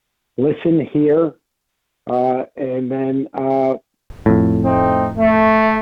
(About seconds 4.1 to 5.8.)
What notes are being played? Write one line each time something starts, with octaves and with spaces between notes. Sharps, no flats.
F2 A2
A3 C4 D#4
A3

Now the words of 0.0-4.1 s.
Listen, hear, uh, and then uh,